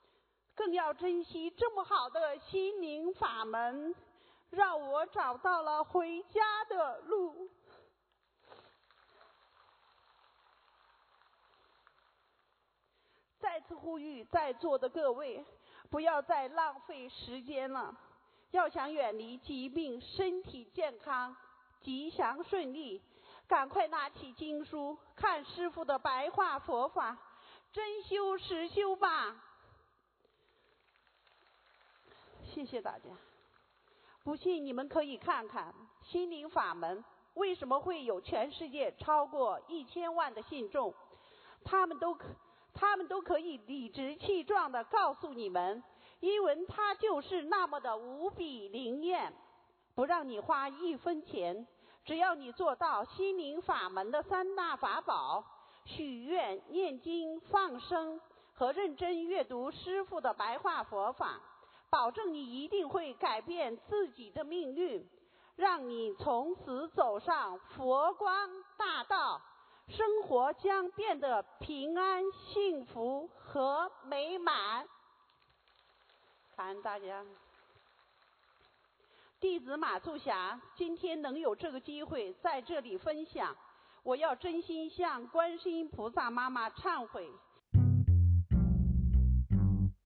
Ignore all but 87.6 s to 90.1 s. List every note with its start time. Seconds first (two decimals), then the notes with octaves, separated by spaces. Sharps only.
87.74 G2 C3 F3 B3
88.07 F2
88.51 D1 B1 F3 G3
89.13 B1
89.50 F#1 G2 F#3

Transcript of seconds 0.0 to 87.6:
更要珍惜这么好的心灵法门，让我找到了回家的路。再次呼吁在座的各位，不要再浪费时间了。要想远离疾病，身体健康，吉祥顺利，赶快拿起经书，看师傅的白话佛法，真修实修吧。谢谢大家。不信你们可以看看心灵法门为什么会有全世界超过一千万的信众，他们都可。他们都可以理直气壮地告诉你们，因为它就是那么的无比灵验，不让你花一分钱，只要你做到心灵法门的三大法宝：许愿、念经、放生和认真阅读师傅的白话佛法，保证你一定会改变自己的命运，让你从此走上佛光大道。生活将变得平安、幸福和美满。感恩大家，弟子马素霞今天能有这个机会在这里分享，我要真心向观世音菩萨妈妈忏悔。